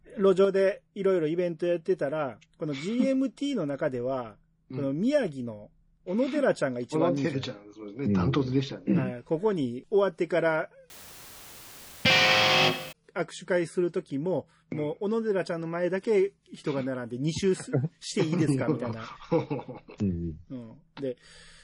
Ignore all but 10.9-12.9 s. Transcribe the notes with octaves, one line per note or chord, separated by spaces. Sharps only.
C4 F#4